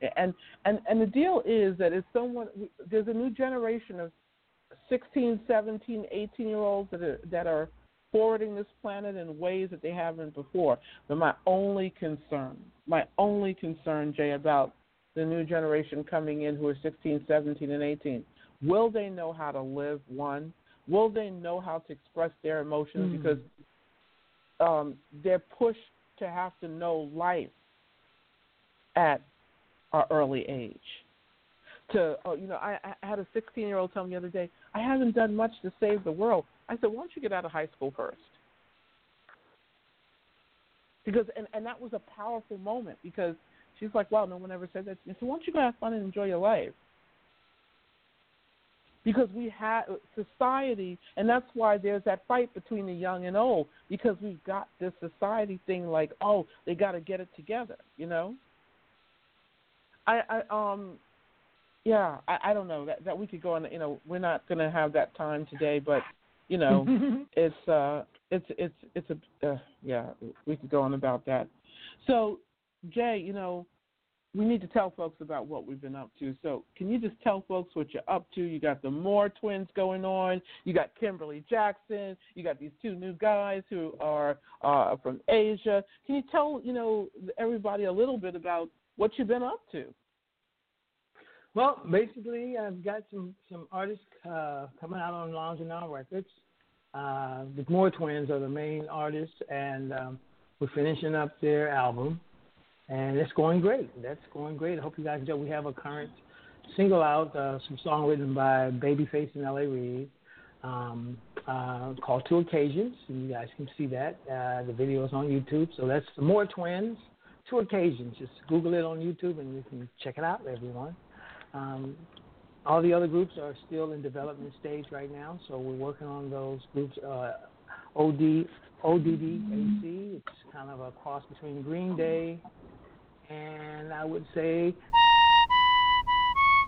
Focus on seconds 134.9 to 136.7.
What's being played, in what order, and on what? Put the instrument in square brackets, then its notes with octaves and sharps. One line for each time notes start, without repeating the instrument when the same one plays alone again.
[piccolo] A#5
B5
B5
C#6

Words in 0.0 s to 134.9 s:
And and and the deal is that it's someone. There's a new generation of 16, 17, 18 year olds that are that are forwarding this planet in ways that they haven't before. But my only concern, my only concern, Jay, about the new generation coming in who are 16, 17, and 18, will they know how to live? One, will they know how to express their emotions? Mm. Because um, they're pushed to have to know life at an early age. To oh, you know, I, I had a 16 year old tell me the other day, I haven't done much to save the world. I said, why don't you get out of high school first? Because and and that was a powerful moment because she's like, wow, no one ever said that. to me. So why don't you go have fun and enjoy your life? Because we have society, and that's why there's that fight between the young and old. Because we've got this society thing, like, oh, they got to get it together, you know. I, I um, yeah, I, I don't know that that we could go on. You know, we're not going to have that time today, but you know, it's uh, it's it's it's a uh, yeah, we could go on about that. So, Jay, you know, we need to tell folks about what we've been up to. So, can you just tell folks what you're up to? You got the Moore twins going on. You got Kimberly Jackson. You got these two new guys who are uh, from Asia. Can you tell you know everybody a little bit about what you've been up to? Well, basically, I've got some some artists uh, coming out on Lounge and Now Records. Uh, the Moore Twins are the main artists, and um, we're finishing up their album, and it's going great. That's going great. I hope you guys enjoy. We have a current single out, uh, some song written by Babyface and L.A. Reid, um, uh, called Two Occasions, and you guys can see that. Uh, the video is on YouTube, so that's Moore Twins. Two occasions. Just Google it on YouTube and you can check it out, everyone. Um, all the other groups are still in development stage right now, so we're working on those groups. Uh, OD, ODDAC, it's kind of a cross between Green Day and I would say